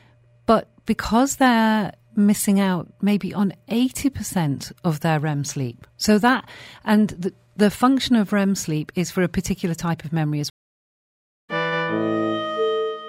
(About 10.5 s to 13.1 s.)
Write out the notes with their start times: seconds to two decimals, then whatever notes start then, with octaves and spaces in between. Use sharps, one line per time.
11.50 E3 D5
11.90 A2 D#5
12.58 A4